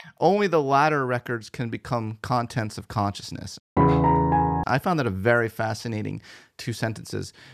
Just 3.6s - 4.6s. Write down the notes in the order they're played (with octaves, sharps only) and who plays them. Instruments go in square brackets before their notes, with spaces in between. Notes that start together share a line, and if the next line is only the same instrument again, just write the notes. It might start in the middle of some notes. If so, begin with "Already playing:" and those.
[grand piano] E2 C#3 E3 B5
A#5
G#5